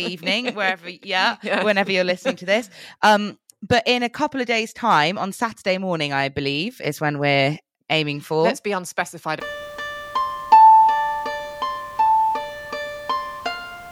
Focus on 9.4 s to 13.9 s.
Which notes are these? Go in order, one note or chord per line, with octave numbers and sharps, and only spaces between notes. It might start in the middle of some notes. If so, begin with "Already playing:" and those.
D5
D5
C6
A5
D5
D5
C6
A5
D5
D5
C6
F5